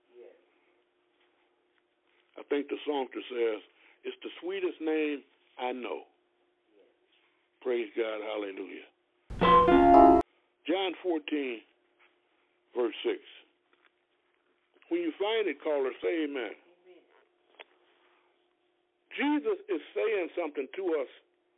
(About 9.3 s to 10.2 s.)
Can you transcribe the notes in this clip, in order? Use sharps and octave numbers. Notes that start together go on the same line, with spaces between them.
F3 B4 C6
C#4 F4 F5
G#3 E4 F#4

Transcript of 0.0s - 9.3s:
Yes. I think the songster says, it's the sweetest name I know. Praise God. Hallelujah.